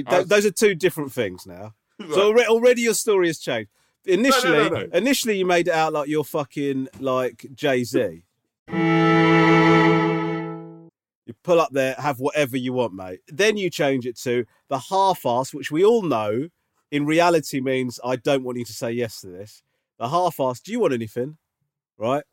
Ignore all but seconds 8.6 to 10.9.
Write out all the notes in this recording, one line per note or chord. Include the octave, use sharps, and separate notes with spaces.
E3 A4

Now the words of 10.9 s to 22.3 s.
You pull up there, have whatever you want, mate. Then you change it to the half-ass, which we all know in reality means I don't want you to say yes to this. The half-ass. Do you want anything? Right?